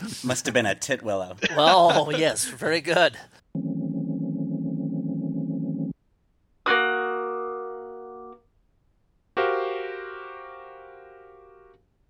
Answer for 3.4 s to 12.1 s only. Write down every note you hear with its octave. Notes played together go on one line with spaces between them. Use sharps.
D#3 E3 F#3 A3 C4 C#4
A#3 C4 F#4 D#6
F#4 G4 A#4 C5 F5